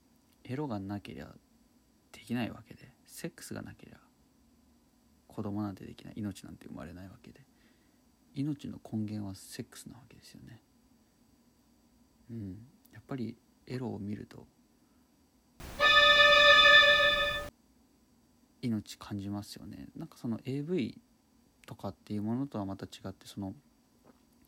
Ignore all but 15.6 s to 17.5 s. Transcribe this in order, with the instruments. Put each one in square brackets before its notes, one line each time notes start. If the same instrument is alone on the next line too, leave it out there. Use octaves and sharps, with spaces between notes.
[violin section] D5 D#6 A6